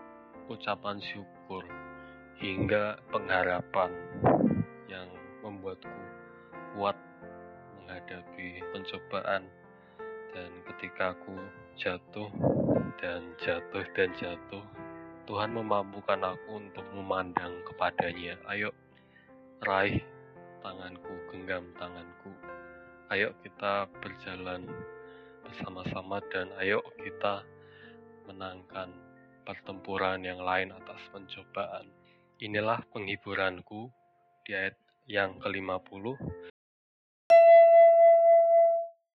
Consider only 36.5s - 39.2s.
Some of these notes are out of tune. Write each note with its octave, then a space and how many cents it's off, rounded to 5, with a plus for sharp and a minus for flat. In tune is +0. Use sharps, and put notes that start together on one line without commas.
E5 +30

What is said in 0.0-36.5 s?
ucapan syukur hingga pengharapan yang membuatku kuat menghadapi pencobaan. Dan ketika aku jatuh dan jatuh dan jatuh Tuhan memampukan aku untuk memandang kepadanya. Ayo raih tanganku genggam tanganku. Ayo kita berjalan bersama-sama dan ayo kita menangkan pertempuran yang lain atas pencobaan. Inilah penghiburanku di ayat yang ke-50